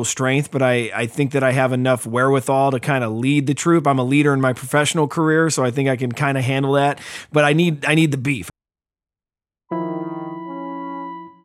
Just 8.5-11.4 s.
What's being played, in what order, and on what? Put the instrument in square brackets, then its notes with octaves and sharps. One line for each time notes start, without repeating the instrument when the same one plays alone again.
[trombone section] D#3 [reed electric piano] F3 E4 [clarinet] B5
[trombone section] C#4